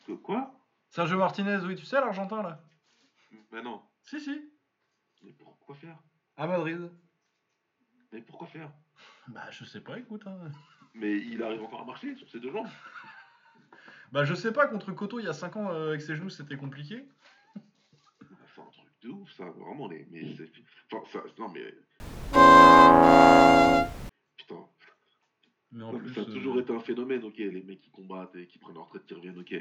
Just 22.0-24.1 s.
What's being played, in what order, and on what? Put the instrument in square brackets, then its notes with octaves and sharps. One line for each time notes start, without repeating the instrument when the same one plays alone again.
[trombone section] E2 C#4 [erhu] C5
[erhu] F5